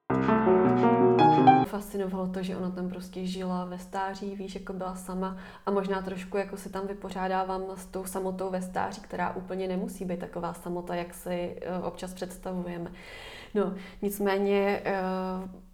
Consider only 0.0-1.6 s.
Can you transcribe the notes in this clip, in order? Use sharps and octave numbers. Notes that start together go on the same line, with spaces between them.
C2
A3
F#3
B2
A#3
B2
D#3 G#5
C3
G5